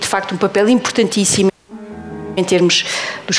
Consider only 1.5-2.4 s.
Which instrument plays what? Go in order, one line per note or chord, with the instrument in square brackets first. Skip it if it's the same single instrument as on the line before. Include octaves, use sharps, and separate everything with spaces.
[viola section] G#3 [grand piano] A3
[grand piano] E2
D#3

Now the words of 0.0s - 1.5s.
de facto um papel importantíssimo